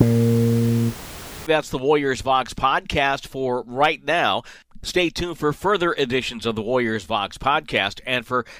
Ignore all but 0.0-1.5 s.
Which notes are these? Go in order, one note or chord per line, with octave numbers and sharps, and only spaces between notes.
A#2